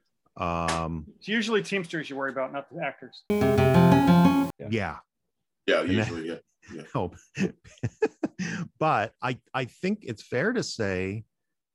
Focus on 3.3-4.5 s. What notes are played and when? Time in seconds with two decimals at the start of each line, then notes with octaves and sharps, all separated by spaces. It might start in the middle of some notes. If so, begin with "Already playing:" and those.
Already playing: G#3
3.41 C3
3.58 C3
3.74 F3
3.91 C#4
4.07 F3
4.25 C#4